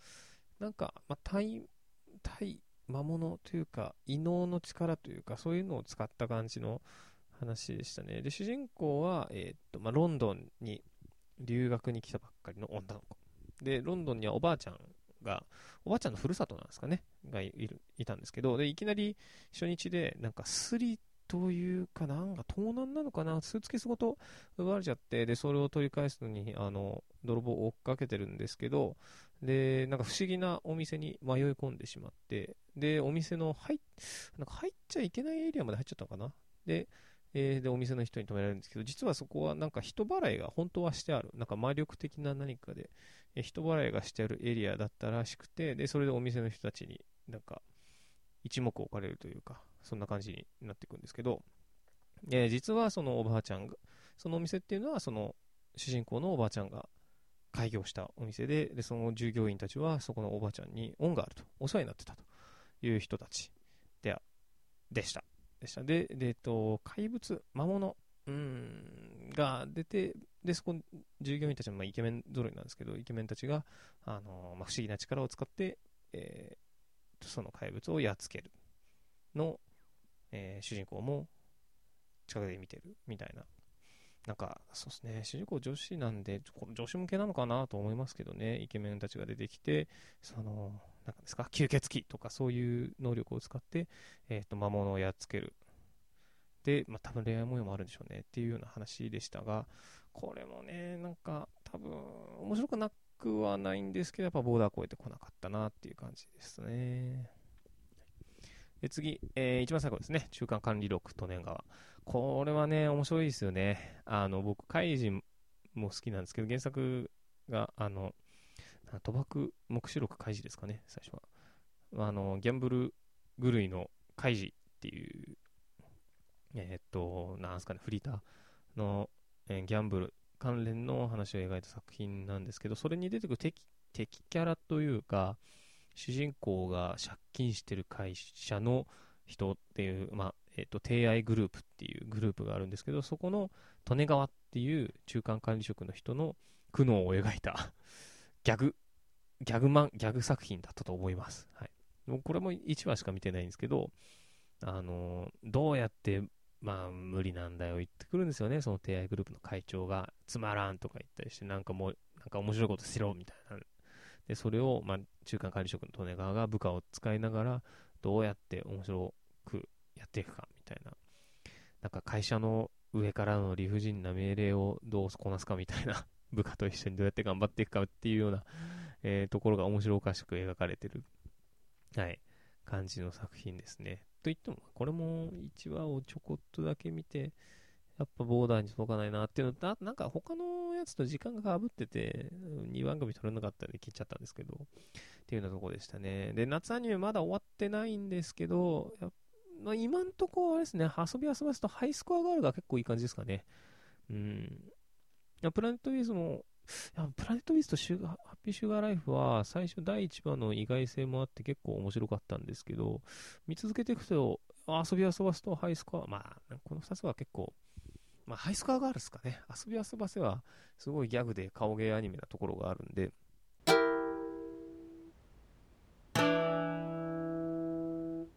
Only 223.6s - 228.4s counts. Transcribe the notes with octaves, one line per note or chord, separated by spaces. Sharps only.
E4 G4 A#4
E3 D4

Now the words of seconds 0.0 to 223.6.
なんか、まあ、対、対、魔物というか、異能の力というか、そういうのを使った感じの話でしたね。で、主人公は、えー、っと、まあ、ロンドンに留学に来たばっかりの女の子。で、ロンドンにはおばあちゃんが、おばあちゃんのふるさとなんですかね、がいる、いたんですけど、で、いきなり初日で、なんかスリというかなんか盗難なのかな、スーツケースごと奪われちゃって、で、それを取り返すのに、あの、泥棒を追っかけてるんですけど、で、なんか不思議なお店に迷い込んでしまって、で、お店の入っ、なんか入っちゃいけないエリアまで入っちゃったのかな。で、えー、で、お店の人に止められるんですけど、実はそこはなんか人払いが本当はしてある。なんか魔力的な何かで、えー、人払いがしてあるエリアだったらしくて、で、それでお店の人たちになんか一目置かれるというか、そんな感じになっていくんですけど、えー、実はそのおばあちゃんが、そのお店っていうのはその主人公のおばあちゃんが開業したお店で、で、その従業員たちはそこのおばあちゃんに恩があると、お世話になってたという人たちで、でした。でした。で、で、えっと、怪物、魔物、うん、が出て、で、そこ、従業員たちも、まあ、イケメン揃いなんですけど、イケメンたちが、あの、まあ、不思議な力を使って、えー、その怪物をやっつけるの、えー、主人公も近くで見てるみたいな。なんか、そうですね、主人公女子なんで、女子向けなのかなと思いますけどね、イケメンたちが出てきて、その、なんですか、吸血鬼とかそういう能力を使って、えっ、ー、と、魔物をやっつける。で、まあ、多分恋愛模様もあるんでしょうねっていうような話でしたが、これもね、なんか、多分、面白くなくはないんですけど、やっぱボーダー超えてこなかったなっていう感じですね。で、次、えー、一番最後ですね。中間管理録、利根川。これはね、面白いですよね。あの、僕、怪人も好きなんですけど、原作が、あの、賭博目視録開示ですかね、最初は。あの、ギャンブル狂いの開示っていう、えー、っと、なんすかね、フリーターの、えー、ギャンブル関連の話を描いた作品なんですけど、それに出てくる敵、敵キャラというか、主人公が借金してる会社の人っていう、まあ、えっ、と、提愛グループっていうグループがあるんですけど、そこの利根川っていう中間管理職の人の苦悩を描いたギャグ、ギャグマン、ギャグ作品だったと思います。はい。もうこれも1話しか見てないんですけど、あの、どうやって、まあ、無理なんだよ言ってくるんですよね。その提愛グループの会長が、つまらんとか言ったりして、なんかもう、なんか面白いことしろみたいな。で、それを、まあ、中間管理職の利根川が部下を使いながら、どうやって面白くやっていくか、みたいな。なんか会社の上からの理不尽な命令をどうこなすかみたいな 部下と一緒にどうやって頑張っていくかっていうような、えー、ところが面白おかしく描かれてる、はい、感じの作品ですね。と言っても、これも1話をちょこっとだけ見て、やっぱボーダーに届かないなっていうのと、あなんか他のやつと時間が被ってて、2番組撮れなかったんで切っちゃったんですけど、っていうようなとこでしたね。で、夏アニメまだ終わってないんですけど、まあ、今んとこあれですね、遊び遊ばすとハイスコアガールが結構いい感じですかね。うん。プラネットウィズも、プラネットウィズとシュハッピーシュガーライフは最初第1話の意外性もあって結構面白かったんですけど、見続けていくと遊び遊ばすとハイスコア、まあ、この2つは結構 まあ、ハイスコアガールスかね。遊び遊ばせは、すごいギャグで顔芸アニメなところがあるんで、